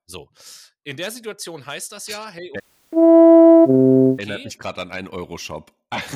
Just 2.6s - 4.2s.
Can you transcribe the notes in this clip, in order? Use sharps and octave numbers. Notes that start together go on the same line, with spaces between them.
E4
C3